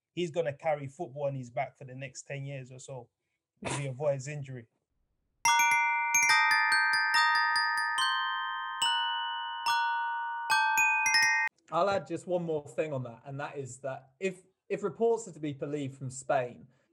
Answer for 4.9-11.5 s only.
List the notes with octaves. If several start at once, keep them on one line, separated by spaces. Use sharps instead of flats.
A#5 D6 F#6 C7
D7
C7
D7
C7
A5 D#6 G6 A#6
A6
G6
A6
A#5 D#6 G6 A#6
A6
A6
A6
C6 G6 G7
A#5 F#6 F#7
A#5 D6 F#6
A5 D6 G6
D#7
C7
A#6
C7